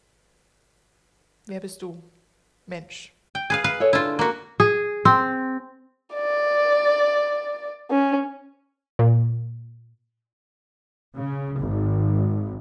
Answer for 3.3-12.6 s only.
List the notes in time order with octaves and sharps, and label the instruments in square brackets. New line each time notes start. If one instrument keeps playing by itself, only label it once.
[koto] G5
G#4 B4 F5
B4 F5
[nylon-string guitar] A4 C#5 E5
[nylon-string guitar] D3 D4 [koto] E4 F4
[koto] A#3 F#4
[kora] G#4
C4
[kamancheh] D5
C#4
[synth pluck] A#2
[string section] C#3
G#1